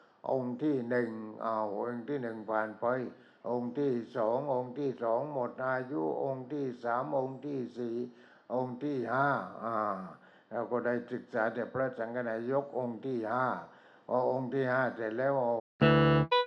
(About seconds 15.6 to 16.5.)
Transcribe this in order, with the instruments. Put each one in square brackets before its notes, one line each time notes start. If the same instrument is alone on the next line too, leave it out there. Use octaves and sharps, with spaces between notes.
[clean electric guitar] D2 [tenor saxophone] E3
[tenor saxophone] B4